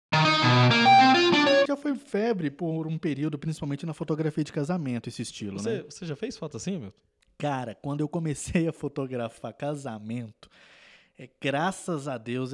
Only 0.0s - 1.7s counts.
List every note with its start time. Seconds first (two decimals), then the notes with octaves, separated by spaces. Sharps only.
0.13 D#3
0.25 D#4
0.42 B2
0.71 A#3
0.85 G5
0.99 C4
1.14 F4
1.33 D4
1.47 C#5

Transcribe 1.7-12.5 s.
já foi febre por um período, principalmente na fotografia de casamento, esse estilo, você, né? Você já fez foto assim, meu? Cara, quando eu comecei a fotografar casamento, é, graças a Deus